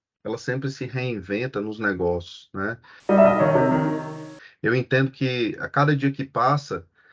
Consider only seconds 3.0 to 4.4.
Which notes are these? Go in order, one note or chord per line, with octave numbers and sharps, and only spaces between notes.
G3 D#5
E5
B1 D#5
D#3 C#5
C3
D#3